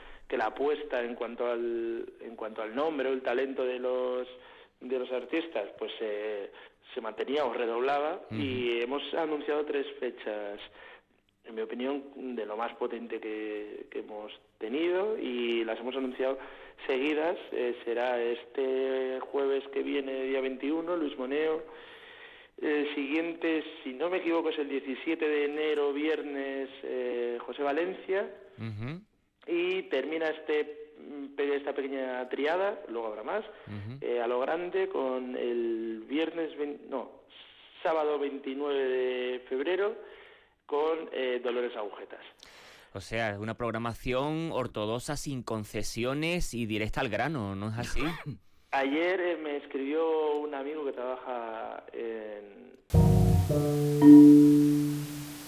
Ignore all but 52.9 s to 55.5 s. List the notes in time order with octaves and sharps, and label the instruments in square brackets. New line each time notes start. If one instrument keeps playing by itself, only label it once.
[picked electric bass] A1 F#2 D#3
D3
[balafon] D4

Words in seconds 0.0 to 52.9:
que la apuesta en cuanto al en cuanto al nombre o el talento de los de los artistas pues eh, se mantenía o redoblaba. Y hemos anunciado tres fechas en mi opinión de lo más potente que, que hemos tenido y las hemos anunciado seguidas. Eh, será este jueves que viene día 21 Luis Moneo. El siguiente, si no me equivoco, es el 17 de enero, viernes, eh, José Valencia. Y termina este esta pequeña triada, luego habrá más, eh, a lo grande con el viernes, no, sábado 29 de febrero con eh, Dolores Agujetas. O sea, una programación ortodoxa sin concesiones y directa al grano, ¿no es así? Ayer eh, me escribió un amigo que trabaja en,